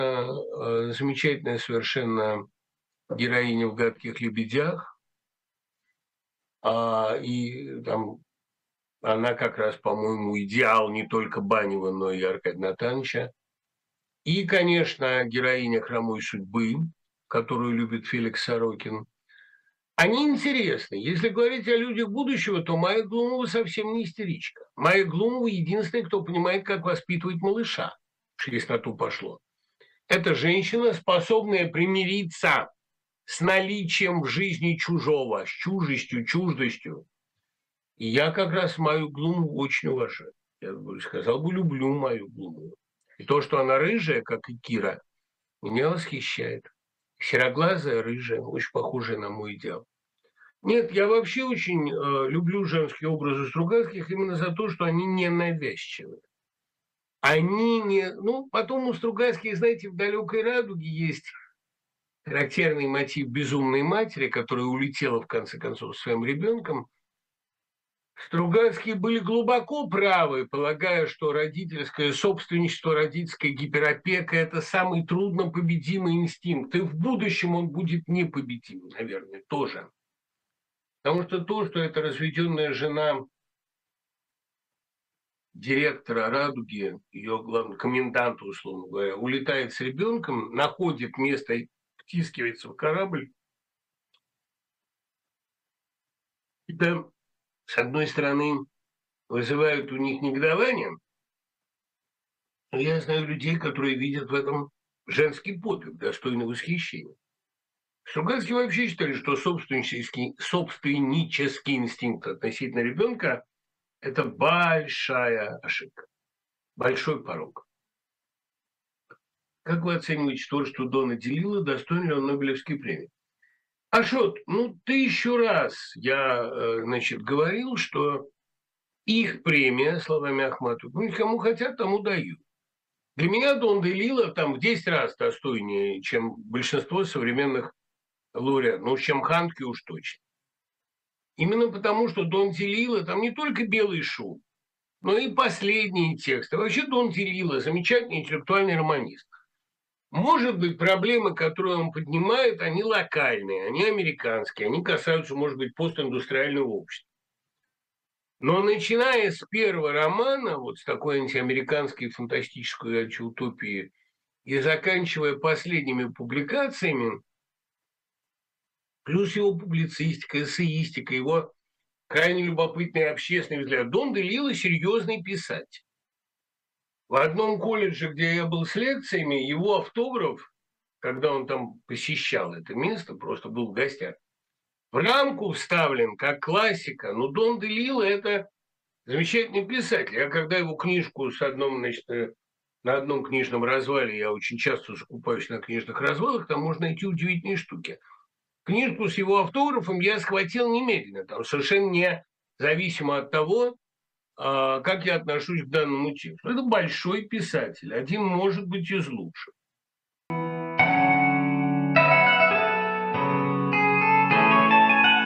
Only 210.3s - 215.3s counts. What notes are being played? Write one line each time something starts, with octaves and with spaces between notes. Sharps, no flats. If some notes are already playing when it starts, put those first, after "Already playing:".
Already playing: E3 B3
D3 F#3 C#4 F#5
F#3 B3 E5
F#5
F#5
E5
G#4
A4
C#3 F#3 B3
G#4
A4
E3 A3 C#4 G#4
C#5
A5
G#5
F#5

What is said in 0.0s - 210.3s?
а, замечательная совершенно героиня в «Гадких лебедях», и там она как раз, по-моему, идеал не только Банева, но и Аркадия Натановича. И, конечно, героиня «Хромой судьбы», которую любит Феликс Сорокин– они интересны. Если говорить о людях будущего, то Майя Глумова совсем не истеричка. Майя Глумова единственная, кто понимает, как воспитывать малыша. На то пошло. Это женщина, способная примириться с наличием в жизни чужого, с чужестью, чуждостью. Я как раз Майю Глумову очень уважаю. Я бы сказал бы, люблю Майю Глумову. И то, что она рыжая, как и Кира, меня восхищает. Сероглазая, рыжая, очень похожая на мой идеал. Нет, я вообще очень э, люблю женские образы Стругацких именно за то, что они не навязчивы. Они не... Ну, потом у Стругацких, знаете, в «Далекой радуге» есть характерный мотив безумной матери, которая улетела, в конце концов, своим ребенком. Стругацкие были глубоко правы, полагая, что родительское собственничество, родительская гиперопека– это самый трудно победимый инстинкт. И в будущем он будет непобедим, наверное, тоже. Потому что то, что эта разведенная жена директора «Радуги», ее главный коменданта, условно говоря, улетает с ребенком, находит место и втискивается в корабль, это, с одной стороны, вызывает у них негодование, но я знаю людей, которые видят в этом женский подвиг, достойный восхищения. Стругацкие вообще считали, что собственнический, собственнический инстинкт относительно ребенка– это большая ошибка, большой порог. Как вы оцениваете то, что Дона делила, достоин ли он Нобелевской премии? Ашот, ну тысячу раз я, э, значит, говорил, что их премия, словами Ахматова, ну, кому хотят, тому дают. Для меня Дон Делила там в 10 раз достойнее, чем большинство современных лауреат, ну, чем Ханки уж точно. Именно потому, что Дон Делила там не только белый шум, но и последние тексты. Вообще Дон Делила замечательный интеллектуальный романист. Может быть, проблемы, которые он поднимает, они локальные, они американские, они касаются, может быть, постиндустриального общества. Но начиная с первого романа, вот с такой антиамериканской фантастической антиутопии, и заканчивая последними публикациями, плюс его публицистика, эссеистика, его крайне любопытный общественный взгляд. Дон Делила серьезный писатель. В одном колледже, где я был с лекциями, его автограф, когда он там посещал это место, просто был в гостях, в рамку вставлен как классика. Но Дон Делила– это замечательный писатель. Я когда его книжку с одном, значит, э, на одном книжном развале, я очень часто закупаюсь на книжных развалах, там можно найти удивительные штуки– Книжку с его автографом я схватил немедленно, там совершенно не зависимо от того, как я отношусь к данному тексту. Это большой писатель, один может быть из лучших.